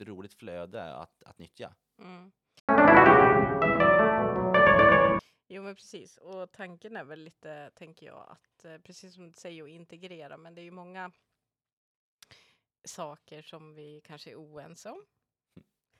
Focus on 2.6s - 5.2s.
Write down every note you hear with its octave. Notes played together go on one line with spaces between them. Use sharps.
A3 C#4
D4
B2 E4
F#4
C#3 G4
C#3
C#3
E3 E5
F#3 D5
A3
B2
F#3
A3 D5
C#5
A2
D5
E3 C#5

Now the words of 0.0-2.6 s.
roligt flöde att, att nyttja. Mm.